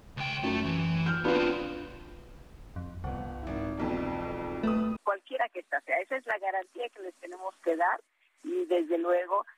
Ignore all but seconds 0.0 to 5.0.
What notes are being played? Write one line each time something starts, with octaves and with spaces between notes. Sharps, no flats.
C#2 G5
F#2 A3
E3
F6 G6
B3 C4 D4 F4 B4
F2
G1 C2 F#5
G#1 E4
E1 B1 F2
A3 B4 D#6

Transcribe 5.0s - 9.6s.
cualquiera que ésta sea. Esa es la garantía que les tenemos que dar, y desde luego